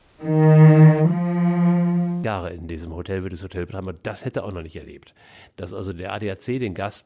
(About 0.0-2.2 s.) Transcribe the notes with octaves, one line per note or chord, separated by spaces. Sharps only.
D#3
F3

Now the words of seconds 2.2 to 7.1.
Jahre in diesem Hotel, würde das Hotel betreiben, aber das hätte er auch noch nicht erlebt. Dass also der ADAC den Gast